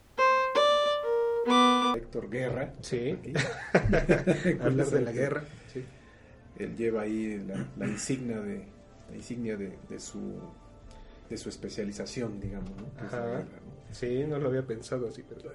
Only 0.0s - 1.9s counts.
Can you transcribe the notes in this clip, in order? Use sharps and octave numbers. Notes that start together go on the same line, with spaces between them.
C5
D5
A#4
B3 D6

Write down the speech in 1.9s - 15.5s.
Héctor Guerra, sí. hablar de la guerra, sí. Él lleva ahí la, insignia de la insignia de, de, su de su especialización, digamos, ¿no? Sí, no lo había pensado así, pero,